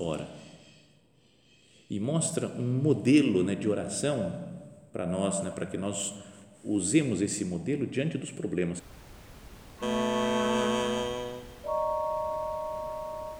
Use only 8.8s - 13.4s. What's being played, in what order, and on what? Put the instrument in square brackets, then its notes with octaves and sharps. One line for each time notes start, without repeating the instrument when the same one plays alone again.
[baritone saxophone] B2 [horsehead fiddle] A3
[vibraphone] D5 D#5 A#5 C#6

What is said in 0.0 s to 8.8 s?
ora e mostra um modelo né, de oração para nós, né, para que nós usemos esse modelo diante dos problemas